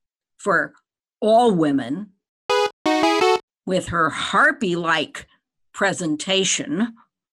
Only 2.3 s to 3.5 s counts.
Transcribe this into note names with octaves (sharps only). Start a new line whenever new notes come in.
G#4 B4
D#4 F#4
E4 G#4
F#4 A4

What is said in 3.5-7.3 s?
with her harpy like presentation,